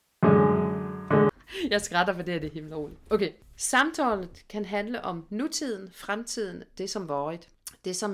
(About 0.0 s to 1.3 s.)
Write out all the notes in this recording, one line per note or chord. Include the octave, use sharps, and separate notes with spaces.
F#2 D3 G#3
D3 G#3